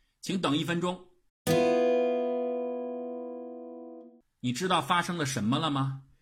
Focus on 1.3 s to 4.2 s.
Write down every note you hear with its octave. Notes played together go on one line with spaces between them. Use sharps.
B3 E4 F4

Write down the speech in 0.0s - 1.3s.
：“请等一分钟。”